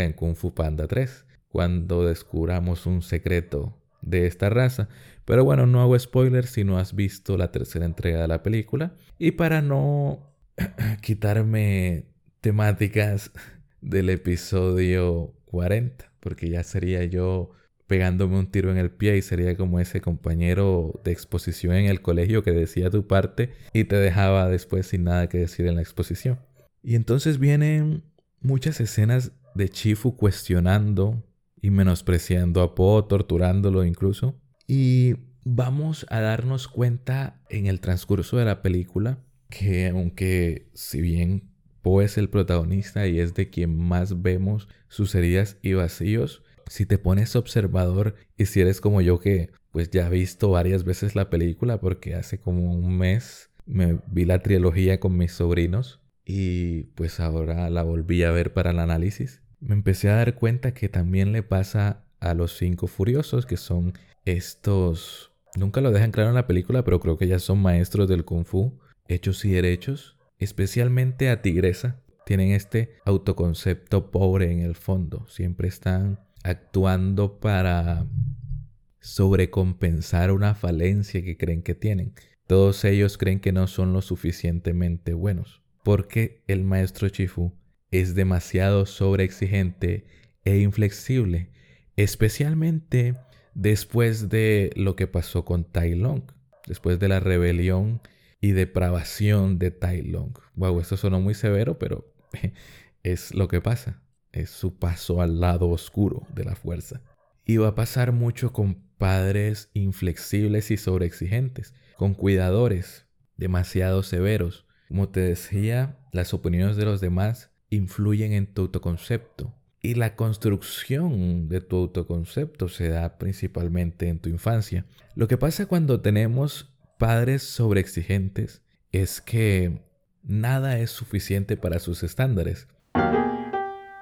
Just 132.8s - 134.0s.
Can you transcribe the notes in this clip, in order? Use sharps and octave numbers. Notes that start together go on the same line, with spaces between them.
D#2 F#3 G4 F5
B2 A#3 G4 G#4
G4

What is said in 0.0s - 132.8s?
en Kung Fu Panda 3, cuando descubramos un secreto de esta raza. Pero bueno, no hago spoilers si no has visto la tercera entrega de la película. Y para no quitarme temáticas del episodio 40, porque ya sería yo pegándome un tiro en el pie y sería como ese compañero de exposición en el colegio que decía tu parte y te dejaba después sin nada que decir en la exposición. Y entonces vienen muchas escenas de Chifu cuestionando y menospreciando a Po, torturándolo incluso. Y vamos a darnos cuenta en el transcurso de la película que aunque si bien Po es el protagonista y es de quien más vemos sus heridas y vacíos, si te pones observador y si eres como yo que pues ya he visto varias veces la película porque hace como un mes me vi la trilogía con mis sobrinos y pues ahora la volví a ver para el análisis, me empecé a dar cuenta que también le pasa a los cinco furiosos, que son estos, nunca lo dejan claro en la película, pero creo que ya son maestros del kung fu, hechos y derechos, especialmente a Tigresa, tienen este autoconcepto pobre en el fondo, siempre están actuando para sobrecompensar una falencia que creen que tienen. Todos ellos creen que no son lo suficientemente buenos porque el maestro Chifu es demasiado sobreexigente e inflexible, especialmente después de lo que pasó con Tai Long, después de la rebelión y depravación de Tai Long. Wow, esto sonó muy severo, pero es lo que pasa. Es su paso al lado oscuro de la fuerza. Y va a pasar mucho con padres inflexibles y sobreexigentes, con cuidadores demasiado severos, como te decía, las opiniones de los demás influyen en tu autoconcepto y la construcción de tu autoconcepto se da principalmente en tu infancia. Lo que pasa cuando tenemos padres sobreexigentes es que nada es suficiente para sus estándares.